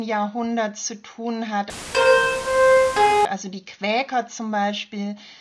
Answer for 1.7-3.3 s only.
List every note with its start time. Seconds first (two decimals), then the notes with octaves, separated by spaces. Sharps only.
1.95 A#4 C5
2.46 C5
2.96 G#4